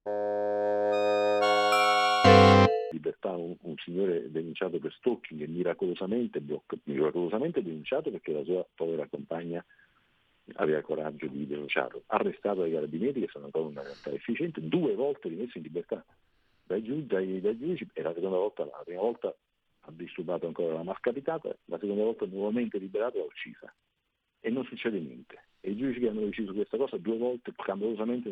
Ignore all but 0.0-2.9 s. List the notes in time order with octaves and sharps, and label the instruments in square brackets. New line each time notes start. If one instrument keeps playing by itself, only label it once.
[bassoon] G#2
[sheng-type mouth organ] D#6
F#5 C#6 F6
[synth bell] E6 D7
[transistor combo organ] G2 C4 [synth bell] A4 B4 F5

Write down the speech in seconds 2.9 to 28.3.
libertà un, un signore denunciato per stalking e miracolosamente, blocca- miracolosamente denunciato perché la sua povera compagna aveva coraggio di denunciarlo. Arrestato dai carabinieri che sono ancora una realtà efficiente, due volte rimesso in libertà dai, giu- dai- dai giudici e la seconda volta, la prima volta ha disturbato ancora la mascapitata, la seconda volta nuovamente liberato e l'ha uccisa. E non succede niente. E i giudici che hanno deciso questa cosa due volte, clamorosamente